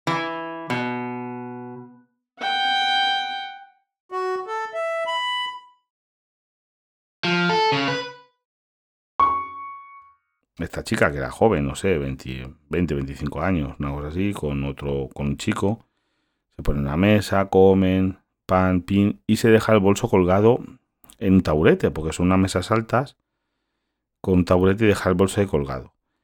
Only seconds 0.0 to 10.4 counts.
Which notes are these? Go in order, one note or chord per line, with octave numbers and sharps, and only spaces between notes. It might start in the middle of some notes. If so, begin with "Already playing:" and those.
E3
B2
F#5 G5
F#4
A4
E5
B5
F3
A4
C#3
B4
C#6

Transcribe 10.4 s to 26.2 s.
esta chica, que era joven, no sé, 20, 20 25 años, una cosa así, con otro, con un chico, se pone en una mesa, comen, pan, pin, y se deja el bolso colgado en un taburete, porque son unas mesas altas, con un taburete y deja el bolso ahí colgado.